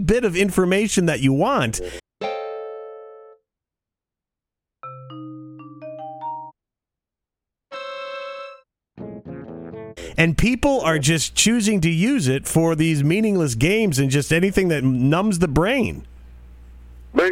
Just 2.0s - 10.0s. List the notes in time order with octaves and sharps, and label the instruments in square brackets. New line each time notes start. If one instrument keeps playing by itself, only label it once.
[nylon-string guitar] A4 C5 C#5 D#5 F5 G5
[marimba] C3
D#4
D4
D#5
G5
A#5
[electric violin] C5 [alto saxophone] C#5 [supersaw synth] E6
[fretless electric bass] B1 F2 A2 G#3
E2 A#2 C#3 F3
E2 A2
F#1 A2 A3